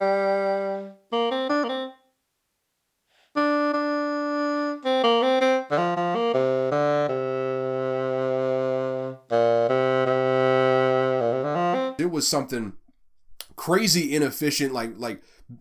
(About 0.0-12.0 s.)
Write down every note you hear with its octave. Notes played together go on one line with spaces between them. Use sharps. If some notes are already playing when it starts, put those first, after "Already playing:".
Already playing: G3
A#3
C4
D4
A#3
C4
D4
D4
C4
A#3
C4
C4
D3
F3
F3
A#3
C3
D3
C3
A#2
C3
C3
A#2
C3
D3
F3
C4